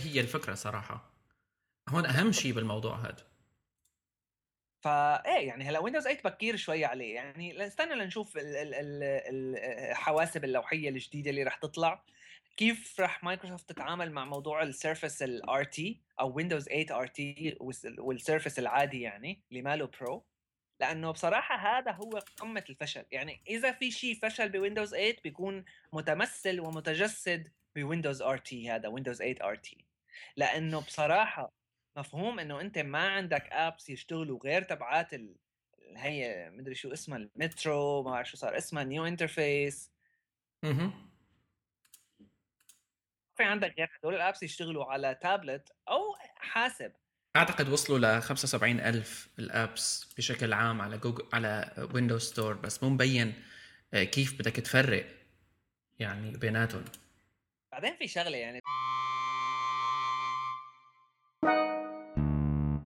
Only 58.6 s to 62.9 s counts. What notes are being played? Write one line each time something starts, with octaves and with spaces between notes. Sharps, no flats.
C6 D6
D#4 D#5 F#5
D2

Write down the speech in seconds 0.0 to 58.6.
هي الفكرة صراحة. هون أهم شيء بالموضوع هذا فا إيه يعني هلأ ويندوز 8 بكير شوي عليه. يعني استنى لنشوف الحواسب اللوحية الجديدة اللي رح تطلع. كيف رح مايكروسوفت تتعامل مع موضوع ال Surface ال RT أو ويندوز 8 RT وال Surface العادي يعني اللي ماله Pro لأنه بصراحة هذا هو قمة الفشل. يعني إذا في شيء فشل بويندوز 8 بيكون متمثل ومتجسد بويندوز RT هذا ويندوز 8 RT. لأنه بصراحة مفهوم إنه أنت ما عندك apps يشتغلوا غير تبعات ال... هي مدري شو اسمها المترو ما بعرف شو صار اسمها new interface. أها. في عندك غير هدول ال apps يشتغلوا على تابلت أو حاسب. أعتقد وصلوا ل 75 ألف ال apps بشكل عام على جوجل على Windows Store بس مو مبين آه، كيف بدك تفرق يعني بيناتهم. بعدين في شغلة يعني